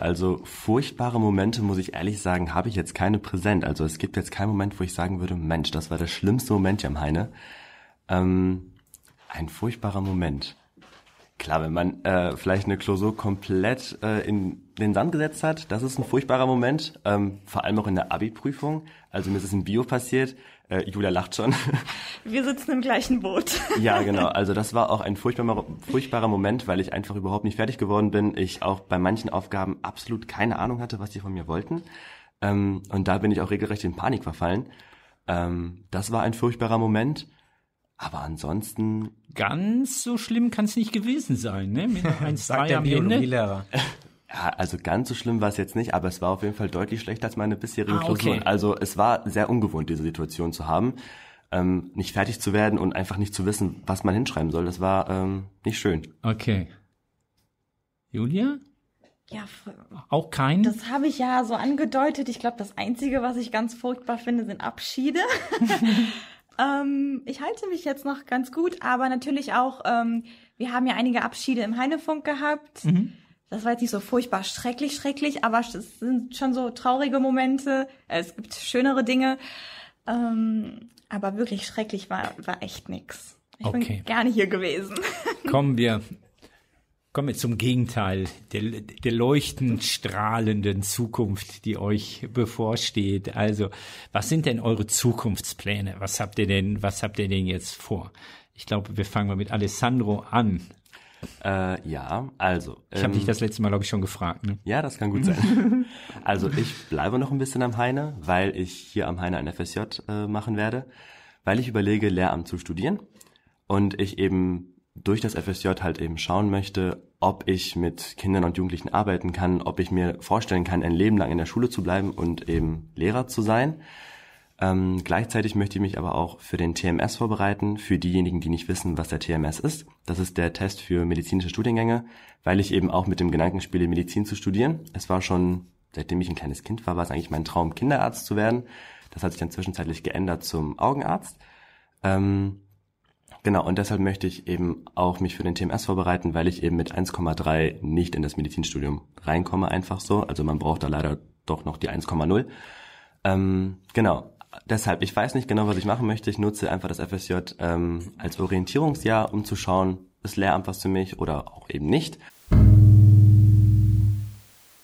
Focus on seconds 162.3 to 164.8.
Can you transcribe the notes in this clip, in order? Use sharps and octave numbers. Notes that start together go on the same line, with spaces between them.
B1 G#2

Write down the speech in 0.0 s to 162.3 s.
Also furchtbare Momente, muss ich ehrlich sagen, habe ich jetzt keine präsent. Also es gibt jetzt keinen Moment, wo ich sagen würde, Mensch, das war der schlimmste Moment hier am Heine. Ähm, ein furchtbarer Moment. Klar, wenn man äh, vielleicht eine Klausur komplett äh, in den Sand gesetzt hat, das ist ein furchtbarer Moment, ähm, vor allem auch in der Abi-Prüfung. Also mir ist es in Bio passiert, äh, Julia lacht schon. Wir sitzen im gleichen Boot. ja, genau. Also das war auch ein furchtbarer, furchtbarer Moment, weil ich einfach überhaupt nicht fertig geworden bin. Ich auch bei manchen Aufgaben absolut keine Ahnung hatte, was die von mir wollten. Ähm, und da bin ich auch regelrecht in Panik verfallen. Ähm, das war ein furchtbarer Moment. Aber ansonsten. Ganz so schlimm kann es nicht gewesen sein, ne? Mit ein Sagt der Biologielehrer. Ja, also ganz so schlimm war es jetzt nicht, aber es war auf jeden Fall deutlich schlechter als meine bisherigen ah, okay. Klausuren. Also es war sehr ungewohnt, diese Situation zu haben. Ähm, nicht fertig zu werden und einfach nicht zu wissen, was man hinschreiben soll. Das war ähm, nicht schön. Okay. Julia? Ja, auch kein. Das habe ich ja so angedeutet. Ich glaube, das Einzige, was ich ganz furchtbar finde, sind Abschiede. Ähm, ich halte mich jetzt noch ganz gut, aber natürlich auch, ähm, wir haben ja einige Abschiede im Heinefunk gehabt. Mhm. Das war jetzt nicht so furchtbar schrecklich, schrecklich, aber es sind schon so traurige Momente. Es gibt schönere Dinge. Ähm, aber wirklich schrecklich war, war echt nix. Ich okay. bin gerne hier gewesen. Kommen wir Kommen wir zum Gegenteil, der, der leuchtend strahlenden Zukunft, die euch bevorsteht. Also, was sind denn eure Zukunftspläne? Was habt ihr denn, was habt ihr denn jetzt vor? Ich glaube, wir fangen mal mit Alessandro an. Äh, ja, also. Ich ähm, habe dich das letzte Mal, glaube ich, schon gefragt. Ne? Ja, das kann gut sein. also ich bleibe noch ein bisschen am Heine, weil ich hier am Heine ein FSJ äh, machen werde, weil ich überlege, Lehramt zu studieren und ich eben durch das FSJ halt eben schauen möchte, ob ich mit Kindern und Jugendlichen arbeiten kann, ob ich mir vorstellen kann, ein Leben lang in der Schule zu bleiben und eben Lehrer zu sein. Ähm, gleichzeitig möchte ich mich aber auch für den TMS vorbereiten, für diejenigen, die nicht wissen, was der TMS ist. Das ist der Test für medizinische Studiengänge, weil ich eben auch mit dem Gedanken spiele, Medizin zu studieren. Es war schon, seitdem ich ein kleines Kind war, war es eigentlich mein Traum, Kinderarzt zu werden. Das hat sich dann zwischenzeitlich geändert zum Augenarzt. Ähm, Genau, und deshalb möchte ich eben auch mich für den TMS vorbereiten, weil ich eben mit 1,3 nicht in das Medizinstudium reinkomme, einfach so. Also man braucht da leider doch noch die 1,0. Ähm, genau, deshalb, ich weiß nicht genau, was ich machen möchte. Ich nutze einfach das FSJ ähm, als Orientierungsjahr, um zu schauen, ist Lehramt was für mich oder auch eben nicht.